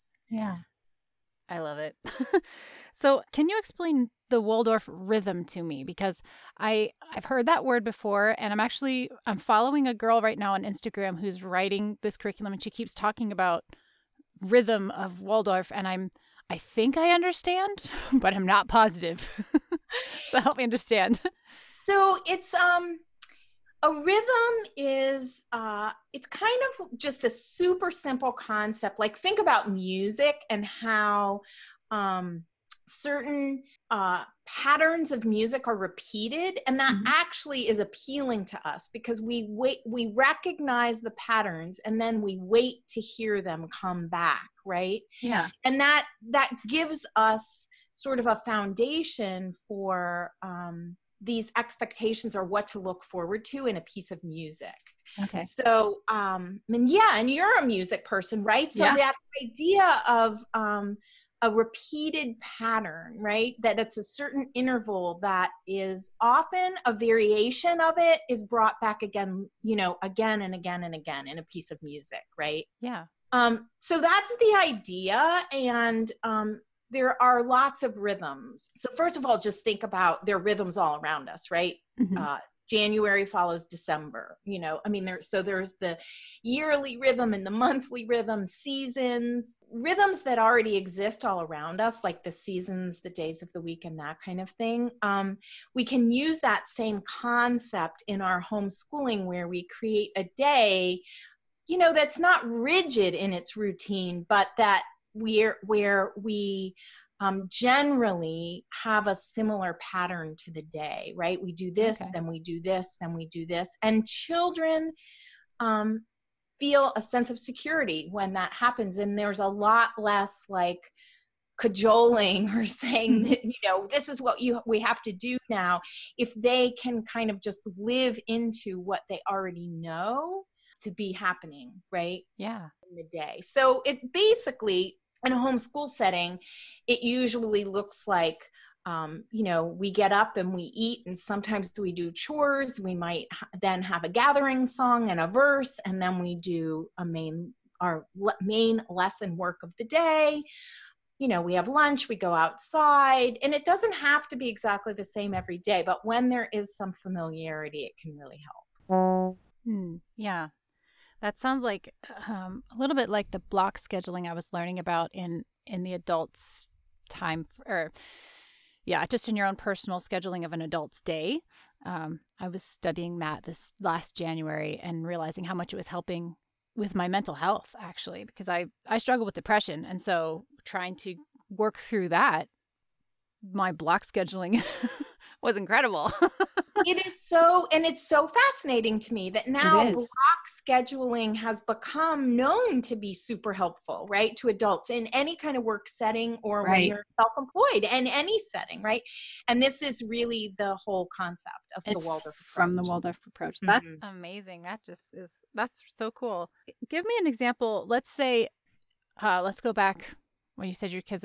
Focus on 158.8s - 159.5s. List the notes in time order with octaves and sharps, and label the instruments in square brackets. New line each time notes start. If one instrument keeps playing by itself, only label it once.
[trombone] F#3